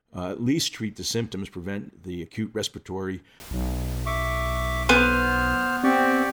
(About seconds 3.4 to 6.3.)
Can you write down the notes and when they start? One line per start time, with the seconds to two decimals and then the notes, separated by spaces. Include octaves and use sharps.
3.51 B1
4.06 E5 C#6 D6
4.89 B3 C5 F6
5.84 C4 G4 D5 C#6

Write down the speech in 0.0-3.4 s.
uh, at least treat the symptoms, prevent the acute respiratory